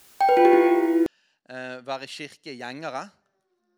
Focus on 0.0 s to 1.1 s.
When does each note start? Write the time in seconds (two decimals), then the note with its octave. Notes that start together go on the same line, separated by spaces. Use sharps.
0.21 G5
0.29 B4
0.37 F4
0.45 G4
0.53 E4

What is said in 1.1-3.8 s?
eh, være kirkegjengere.